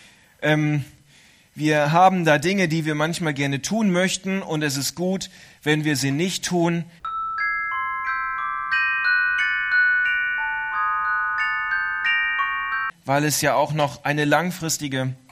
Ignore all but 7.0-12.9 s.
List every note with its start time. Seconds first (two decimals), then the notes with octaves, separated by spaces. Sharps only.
7.05 E6
7.38 G#6 C7
7.71 C6
8.05 E6 G6 B6 D7
8.38 D6
8.72 G6 A#6 D#7 F#7
9.05 F#6
9.38 A6 C#7 F#7
9.72 F#6
10.05 A#6 D7 F7
10.38 A5
10.72 C6 D#6 G#6
11.05 F#6
11.38 A6 C#7 F7
11.71 G6
12.05 A#6 D7 F7
12.39 C#6
12.72 E6 G6